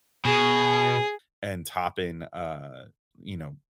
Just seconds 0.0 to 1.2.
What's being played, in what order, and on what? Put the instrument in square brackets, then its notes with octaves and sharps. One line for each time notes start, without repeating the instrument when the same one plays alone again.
[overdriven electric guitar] B2 [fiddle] G#4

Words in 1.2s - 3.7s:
and Toppin uh you know